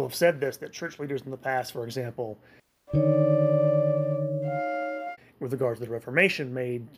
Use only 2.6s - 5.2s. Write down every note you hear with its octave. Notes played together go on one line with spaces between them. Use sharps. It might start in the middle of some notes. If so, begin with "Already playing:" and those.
D3 D#3 D#4 C#5 D5
F5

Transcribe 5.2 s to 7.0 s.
with regards to the Reformation, made